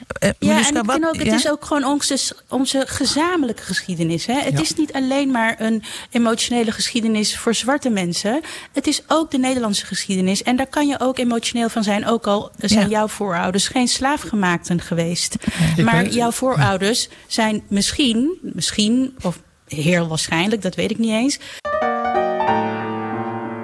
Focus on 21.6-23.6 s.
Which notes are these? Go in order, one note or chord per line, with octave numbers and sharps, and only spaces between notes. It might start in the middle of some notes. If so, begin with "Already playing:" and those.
D5
D#5
A#3 D5 F#5
F#5
F#3 D#5 G5
A5
A2 G5 A#5
A2
A#2
A#2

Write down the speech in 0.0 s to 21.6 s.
Eh, Ja, Miluska, en ook, het ja? is ook gewoon onze, onze gezamenlijke geschiedenis. Hè? Het Ja. is niet alleen maar een emotionele geschiedenis voor zwarte mensen. Het is ook de Nederlandse geschiedenis. En daar kan je ook emotioneel van zijn. Ook al zijn Ja. jouw voorouders geen slaafgemaakten geweest. Maar weet- jouw voorouders zijn misschien, misschien, of heel waarschijnlijk, dat weet ik niet eens,